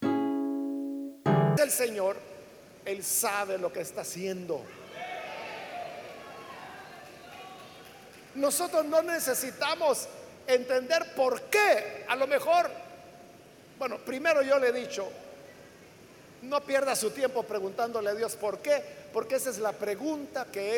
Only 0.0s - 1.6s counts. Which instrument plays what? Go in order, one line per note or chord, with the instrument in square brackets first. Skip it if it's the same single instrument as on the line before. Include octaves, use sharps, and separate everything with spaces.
[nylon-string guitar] C#4 E4 G#4
[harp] D3 E3 G3 [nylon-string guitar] G#4